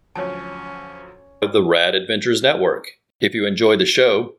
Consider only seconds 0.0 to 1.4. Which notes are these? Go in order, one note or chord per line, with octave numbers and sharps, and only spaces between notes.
D2 F3 F#3 C#4 C#5 A5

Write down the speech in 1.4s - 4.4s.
of the Rad Adventures Network. If you enjoyed the show,